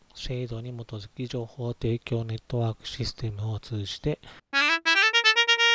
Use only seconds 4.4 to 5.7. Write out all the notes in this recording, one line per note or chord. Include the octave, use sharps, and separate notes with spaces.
C#4
D4
E4
E4
G4
A4
A#4
A4
A#4
A#4
A#4